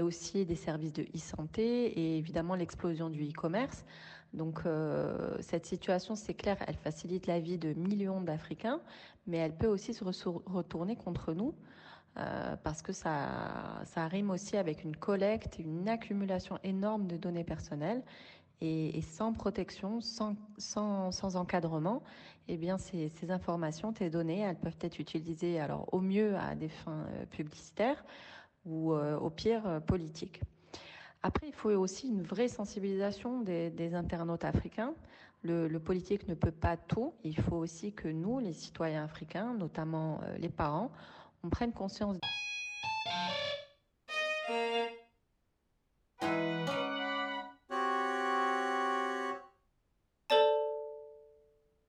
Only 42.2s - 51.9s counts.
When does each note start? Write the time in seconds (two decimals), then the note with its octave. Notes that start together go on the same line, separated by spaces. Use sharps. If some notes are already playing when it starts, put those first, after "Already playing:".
42.23 G#5
42.84 A5
43.06 F5 A5
43.28 C#5 D5
44.09 D#5
44.43 A#3 F5
46.21 E3 G#3 D#4 B4 E5 F#5
46.67 C#4 D#4 D6
46.98 B5
47.71 C4 F#4 G4 C#5 F#6
50.30 A4 C5 D5 A5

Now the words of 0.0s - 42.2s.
aussi des services de e-santé et évidemment l'explosion du e-commerce. Donc euh, cette situation, c'est clair, elle facilite la vie de millions d'Africains, mais elle peut aussi se retourner contre nous. Euh, parce que ça, ça rime aussi avec une collecte, une accumulation énorme de données personnelles et, et, sans protection, sans, sans, sans encadrement, eh bien ces, ces, informations, tes données, elles peuvent être utilisées alors au mieux à des fins publicitaires, ou euh, au pire euh, politique. Après, il faut aussi une vraie sensibilisation des, internautes africains. Le, politique ne peut pas tout. Il faut aussi que nous, les citoyens africains, notamment euh, les parents, on prenne conscience